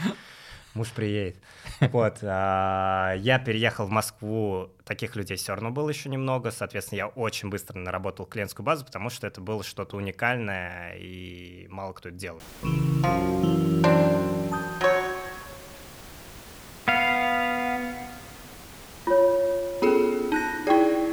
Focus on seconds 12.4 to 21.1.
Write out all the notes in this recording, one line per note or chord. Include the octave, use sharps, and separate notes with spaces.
A#1 C#3 E3
F#2 F3 F5
E3
C4 D4
A5 D#6 G6
F#3 C#5
B3 F5
F4 C#5
B3 C#4 F4 G#4 A4
D#4 A5 F#6 A#6
E4 G#4 D5 G5 C#6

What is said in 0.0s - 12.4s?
муж приедет. Вот. А, я переехал в Москву, таких людей все равно было еще немного, соответственно, я очень быстро наработал клиентскую базу, потому что это было что-то уникальное, и мало кто это делал.